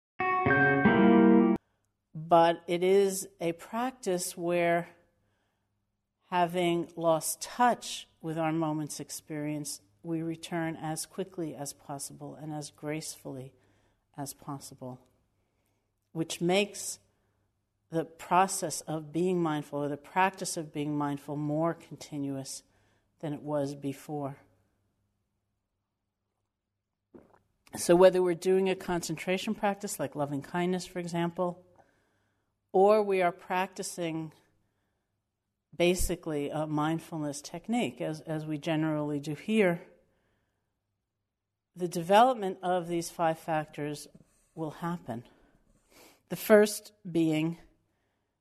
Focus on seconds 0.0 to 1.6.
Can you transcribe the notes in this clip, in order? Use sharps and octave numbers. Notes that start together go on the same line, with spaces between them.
F#4
C#3 F#4 G6
G3 A#3 E4 F4